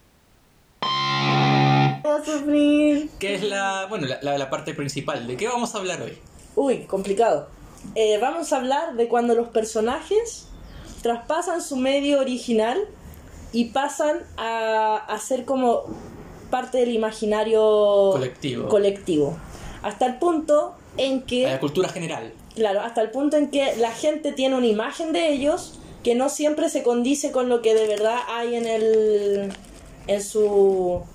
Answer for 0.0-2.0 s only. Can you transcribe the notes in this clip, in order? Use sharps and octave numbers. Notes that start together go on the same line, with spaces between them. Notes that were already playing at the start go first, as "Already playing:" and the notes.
C#2 C6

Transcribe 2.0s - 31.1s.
voy a sufrir. que es la, bueno, la, la- la parte principal. ¿De qué vamos a hablar hoy? Uy, complicado. Eh, vamos a hablar de cuando los personajes traspasan su medio original y pasan a, a ser como parte del imaginario Colectivo. colectivo. Hasta el punto en A que, la cultura general. claro, hasta el punto en que la gente tiene una imagen de ellos que no siempre se condice con lo que de verdad hay en el en su